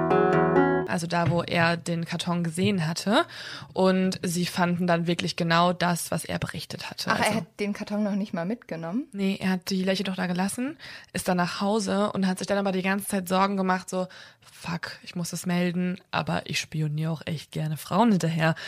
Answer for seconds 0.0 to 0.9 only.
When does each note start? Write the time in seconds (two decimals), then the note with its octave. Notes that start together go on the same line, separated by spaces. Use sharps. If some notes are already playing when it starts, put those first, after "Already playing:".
Already playing: E2 E4 F#4
0.10 F#3 G#4
0.33 E2
0.56 C#4 F#4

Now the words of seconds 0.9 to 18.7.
also da, wo er den Karton gesehen hatte. Und sie fanden dann wirklich genau das, was er berichtet hatte. Ach, also, er hat den Karton noch nicht mal mitgenommen? Nee, er hat die Leiche doch da gelassen, ist dann nach Hause und hat sich dann aber die ganze Zeit Sorgen gemacht, so, fuck, ich muss das melden, aber ich spioniere auch echt gerne Frauen hinterher.